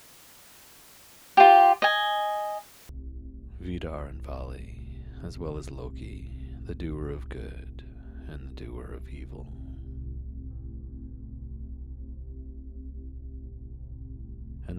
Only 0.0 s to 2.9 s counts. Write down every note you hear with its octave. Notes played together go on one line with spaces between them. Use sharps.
F4 G4
D#5 G#5